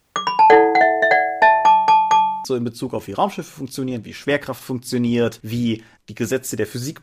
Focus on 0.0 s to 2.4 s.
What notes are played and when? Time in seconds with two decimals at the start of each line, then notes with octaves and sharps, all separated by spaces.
0.16 D6
0.27 B5
0.39 A5
0.50 E4 A4 D5 F#5
0.75 F#5
0.81 E5
1.02 E5
1.11 D5 F#5
1.42 E5 A5
1.65 A5 D6
1.88 A5 D6
2.11 A5 D6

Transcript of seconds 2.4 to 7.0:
So in Bezug auf wie Raumschiffe funktionieren, wie Schwerkraft funktioniert, wie die Gesetze der Physik